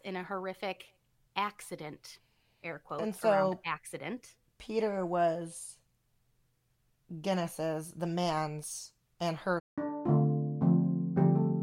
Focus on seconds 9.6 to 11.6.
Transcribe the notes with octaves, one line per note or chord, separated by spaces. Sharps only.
D4
D3 A3 C4 F4
D3 F3 A3 C4
D3 F3 G3 A3 C4 G4
A3 A4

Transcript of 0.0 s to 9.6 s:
in a horrific accident. Air quotes And so- accident. Peter was Guinness's, the man's, and her